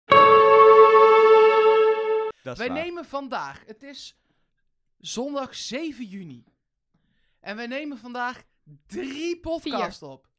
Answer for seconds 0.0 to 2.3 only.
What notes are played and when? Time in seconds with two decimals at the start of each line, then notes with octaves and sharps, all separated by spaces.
0.12 A4 C#5